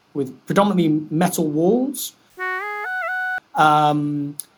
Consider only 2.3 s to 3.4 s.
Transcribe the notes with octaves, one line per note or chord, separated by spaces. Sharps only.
F#4
G#4
F#5
E5
F#5